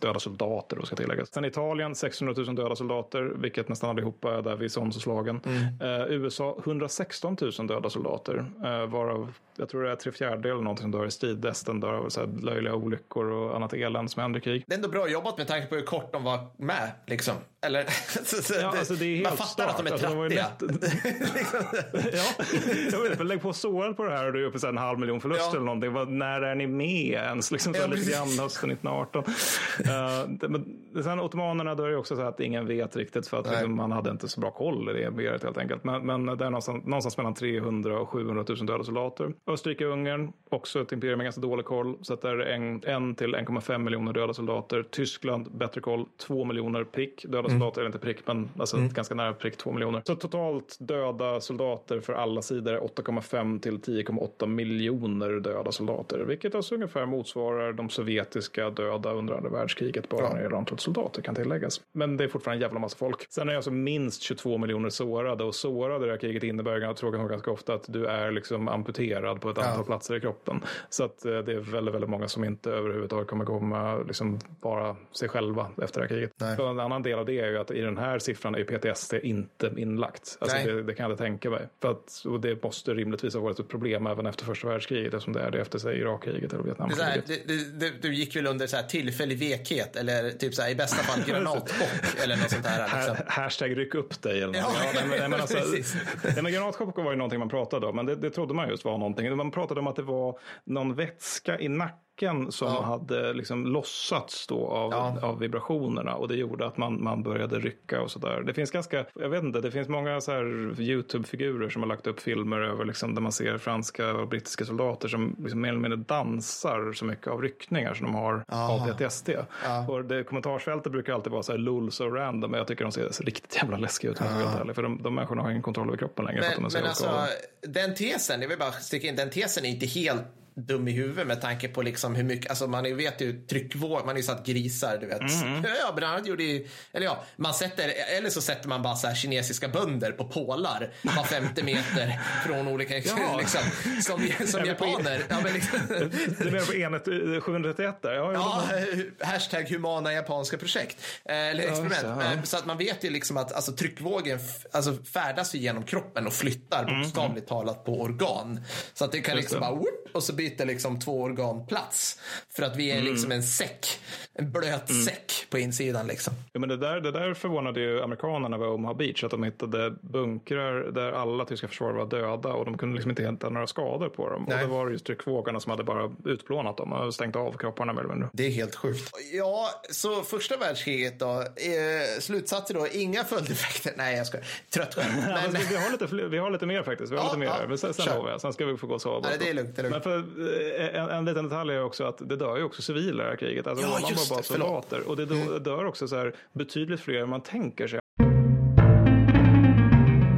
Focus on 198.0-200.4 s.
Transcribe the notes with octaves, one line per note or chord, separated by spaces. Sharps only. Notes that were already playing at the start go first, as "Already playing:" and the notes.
C#2 C3 A#3
A1 A2
C4
C4
A#1 A2 C#4
C4
C#4
C4
A#3
C2 C3 A#3
D#3
F#3